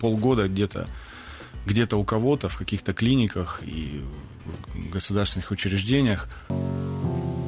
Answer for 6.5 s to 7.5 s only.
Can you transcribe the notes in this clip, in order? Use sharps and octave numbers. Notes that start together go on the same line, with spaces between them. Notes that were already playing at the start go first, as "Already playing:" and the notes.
Already playing: F#2 C#3 F#3 A#3
E2 C3 F3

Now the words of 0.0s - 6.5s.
полгода где-то где-то у кого-то в каких-то клиниках и государственных учреждениях,